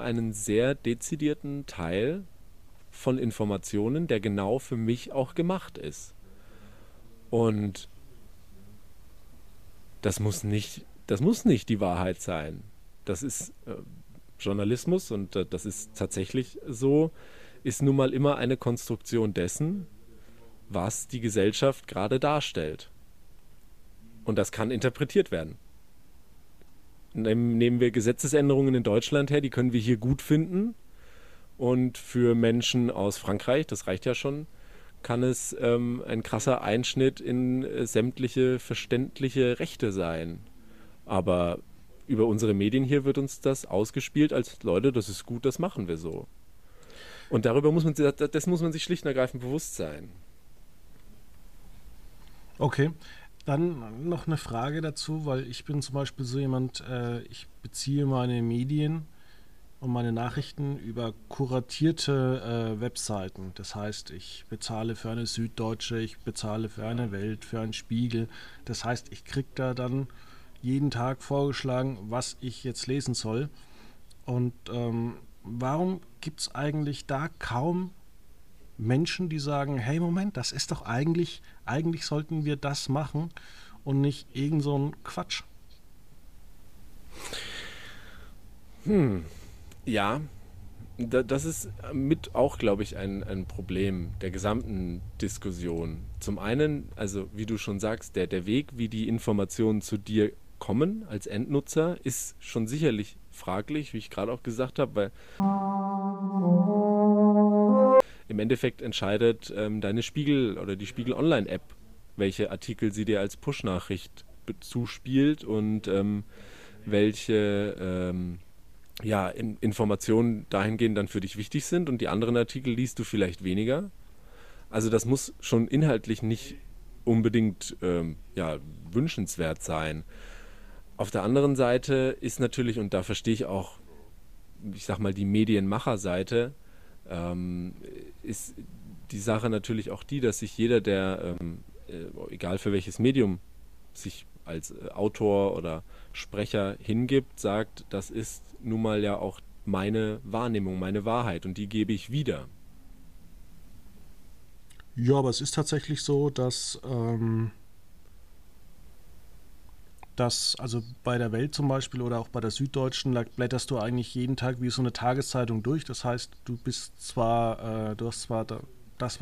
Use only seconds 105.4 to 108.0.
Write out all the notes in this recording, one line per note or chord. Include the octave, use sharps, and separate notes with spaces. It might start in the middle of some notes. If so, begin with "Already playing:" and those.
Already playing: G3
G3
G3
F3
G3
G#3
C4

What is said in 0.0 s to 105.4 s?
einen sehr dezidierten Teil von Informationen, der genau für mich auch gemacht ist. Und das muss nicht, das muss nicht die Wahrheit sein. Das ist äh, Journalismus und äh, das ist tatsächlich so ist nun mal immer eine Konstruktion dessen, was die Gesellschaft gerade darstellt. Und das kann interpretiert werden. Nehmen wir Gesetzesänderungen in Deutschland her, die können wir hier gut finden. Und für Menschen aus Frankreich, das reicht ja schon, kann es ähm, ein krasser Einschnitt in äh, sämtliche verständliche Rechte sein. Aber über unsere Medien hier wird uns das ausgespielt als Leute, das ist gut, das machen wir so. Und darüber muss man, das muss man sich schlicht und ergreifend bewusst sein. Okay. Dann noch eine Frage dazu, weil ich bin zum Beispiel so jemand, äh, ich beziehe meine Medien und meine Nachrichten über kuratierte äh, Webseiten. Das heißt, ich bezahle für eine Süddeutsche, ich bezahle für eine Welt, für einen Spiegel. Das heißt, ich kriege da dann jeden Tag vorgeschlagen, was ich jetzt lesen soll. Und ähm, warum gibt es eigentlich da kaum Menschen, die sagen, hey Moment, das ist doch eigentlich, eigentlich sollten wir das machen und nicht irgend so ein Quatsch. Hm, ja, das ist mit auch, glaube ich, ein, ein Problem der gesamten Diskussion. Zum einen, also wie du schon sagst, der, der Weg, wie die Informationen zu dir kommen als Endnutzer, ist schon sicherlich fraglich, wie ich gerade auch gesagt habe, weil